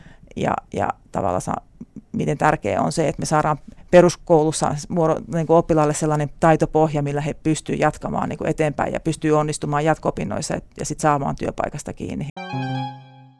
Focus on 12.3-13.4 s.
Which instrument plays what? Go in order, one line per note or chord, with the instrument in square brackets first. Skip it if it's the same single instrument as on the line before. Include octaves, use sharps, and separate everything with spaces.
[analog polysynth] F#3 G5
C3 G#5
G5
C3
G#5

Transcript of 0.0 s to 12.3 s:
Ja, ja tavallaan sa, miten tärkeää on se, että me saadaan peruskoulussa muodo, niin kuin oppilaalle sellainen taitopohja, millä he pystyvät jatkamaan niin kuin eteenpäin ja pystyy onnistumaan jatko-opinnoissa ja, ja sitten saamaan työpaikasta kiinni.